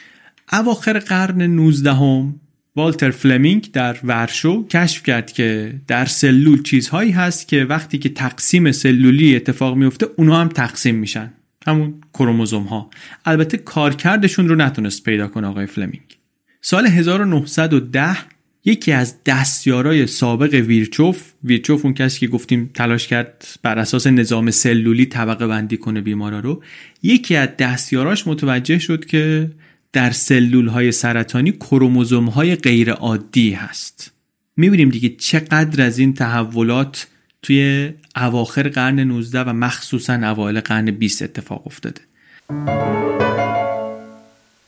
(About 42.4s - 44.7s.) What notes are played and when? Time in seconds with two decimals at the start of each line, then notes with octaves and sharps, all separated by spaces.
42.49 D3
42.67 A2 C#5 F5
42.80 A4 C#5
42.85 G#3
42.93 A4
43.02 D4
43.07 A4 C#5
43.19 A2 B4 D5
43.37 C#4 C#5 F5
43.55 A3 C#5 F5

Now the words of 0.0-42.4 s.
اواخر قرن 19 هم والتر فلمینگ در ورشو کشف کرد که در سلول چیزهایی هست که وقتی که تقسیم سلولی اتفاق میفته اونها هم تقسیم میشن. همون کروموزوم ها البته کارکردشون رو نتونست پیدا کنه آقای فلمینگ. سال 1910 یکی از دستیارای سابق ویرچوف ویرچوف اون کسی که گفتیم تلاش کرد بر اساس نظام سلولی طبقه بندی کنه بیمارا رو یکی از دستیاراش متوجه شد که در سلول های سرطانی کروموزوم های غیر عادی هست. می‌بینیم دیگه چقدر از این تحولات توی اواخر قرن 19 و مخصوصا اوایل قرن 20 اتفاق افتاده.